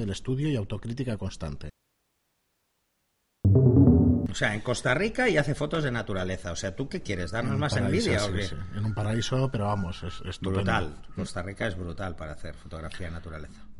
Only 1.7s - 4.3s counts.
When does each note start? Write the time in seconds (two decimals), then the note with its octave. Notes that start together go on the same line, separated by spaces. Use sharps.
3.45 G2
3.55 C3
3.66 B2
3.76 F#2
3.87 E2